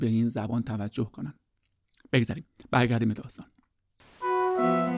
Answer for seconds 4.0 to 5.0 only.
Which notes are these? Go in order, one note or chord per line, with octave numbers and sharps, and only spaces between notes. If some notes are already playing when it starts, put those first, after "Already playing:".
F#4 B4
F3 B3 E5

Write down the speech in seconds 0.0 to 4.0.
به این زبان توجه کنن بگذاریم برگردیم به داستان.